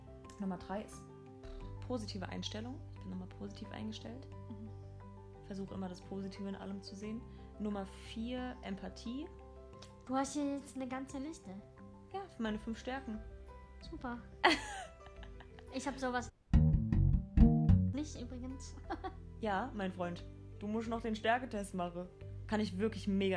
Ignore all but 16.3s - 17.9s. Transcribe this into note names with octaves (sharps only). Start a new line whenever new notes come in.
D#2
A2
F#1
G3
D#3 A#3
F#2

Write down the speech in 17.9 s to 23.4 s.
nicht übrigens. Ja, mein Freund, du musst noch den Stärketest machen. Kann ich wirklich mega